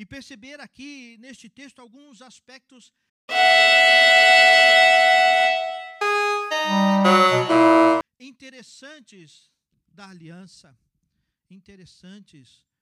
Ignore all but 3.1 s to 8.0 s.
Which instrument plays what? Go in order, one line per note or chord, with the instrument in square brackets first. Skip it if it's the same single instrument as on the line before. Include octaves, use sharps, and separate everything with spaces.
[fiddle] E5 F#5
[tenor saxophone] G#4
D#4
[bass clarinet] G3
[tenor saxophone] F#3
[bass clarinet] B2
[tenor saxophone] A#2 [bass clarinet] E4